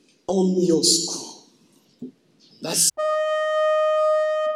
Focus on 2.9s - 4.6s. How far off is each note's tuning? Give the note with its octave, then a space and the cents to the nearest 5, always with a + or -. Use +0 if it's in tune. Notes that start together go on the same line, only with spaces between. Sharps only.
D#5 -10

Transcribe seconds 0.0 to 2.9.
on your school. That's